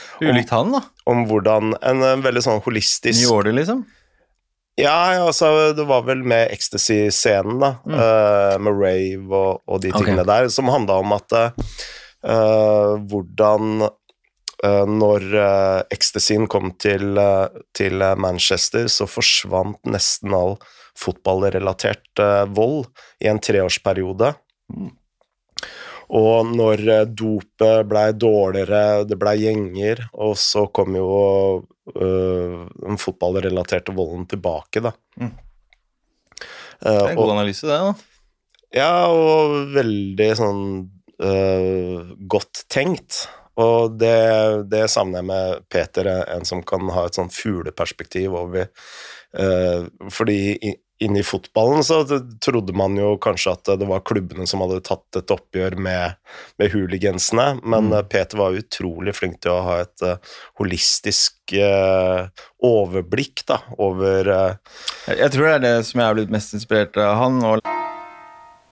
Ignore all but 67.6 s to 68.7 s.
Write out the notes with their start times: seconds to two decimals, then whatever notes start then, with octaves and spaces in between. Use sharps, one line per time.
67.65 D#4 F4 E5 A5 A#5